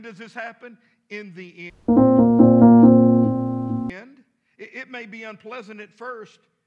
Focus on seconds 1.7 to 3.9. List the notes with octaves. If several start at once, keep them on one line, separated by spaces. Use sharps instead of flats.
A#3
A#2 C4
A#3
A#2 C4
A#3
A#2 C4
A#2
A#2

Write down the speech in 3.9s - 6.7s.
end. It, it may be unpleasant at first.